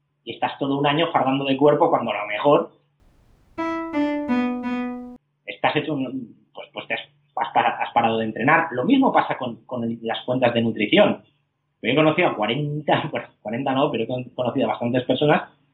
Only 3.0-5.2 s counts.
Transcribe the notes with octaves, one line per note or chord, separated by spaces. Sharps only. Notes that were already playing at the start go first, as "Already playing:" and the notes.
E4
D4
B3
B3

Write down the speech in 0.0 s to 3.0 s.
y estás todo un año fardando de cuerpo cuando a lo mejor